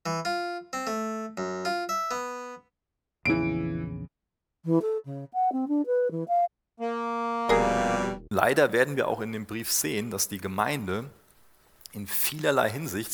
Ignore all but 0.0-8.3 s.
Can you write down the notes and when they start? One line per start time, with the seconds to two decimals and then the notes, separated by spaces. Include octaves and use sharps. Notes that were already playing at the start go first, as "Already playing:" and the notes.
0.06 E3
0.25 F4
0.73 C4
0.87 A3
1.38 F#2
1.65 F4
1.89 E5
2.11 B3
3.25 A#1 E2 C#3 E3 D7
4.64 E3
4.82 A4
5.05 C#3
5.33 F#5
5.52 C4
5.68 D4
5.86 B4
6.11 E3
6.28 F5
6.80 A#3
7.49 D#1 F2 B2 G3 G#4 A#4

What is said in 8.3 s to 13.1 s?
leider werden wir auch in dem Brief sehen, dass die Gemeinde in vielerlei Hinsicht